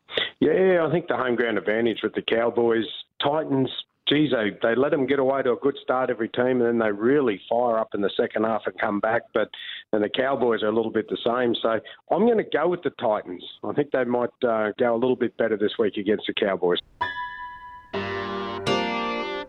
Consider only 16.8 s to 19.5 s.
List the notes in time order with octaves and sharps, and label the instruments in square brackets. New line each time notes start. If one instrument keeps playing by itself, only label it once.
[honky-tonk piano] B5 G#6 A6
[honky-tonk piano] G2 [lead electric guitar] A#2
[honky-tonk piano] F3 G3 C4 [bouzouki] A#3 [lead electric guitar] D4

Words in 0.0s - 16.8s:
Yeah, I think the home ground advantage with the Cowboys, Titans. Geez, they, they let them get away to a good start every team, and then they really fire up in the second half and come back. But and the Cowboys are a little bit the same. So I'm going to go with the Titans. I think they might uh, go a little bit better this week against the Cowboys.